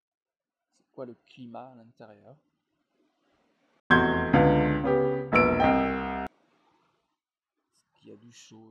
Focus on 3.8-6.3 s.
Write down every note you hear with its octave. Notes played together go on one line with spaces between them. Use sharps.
F1 E2 F#4 C6 G6 G#6
C#2 D3 B3 F5
C#3 B3 G4
E1 A#1 B4 E6 D7
C2 D#5 G5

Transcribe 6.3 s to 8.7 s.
Est-ce qu'il y a du chaud?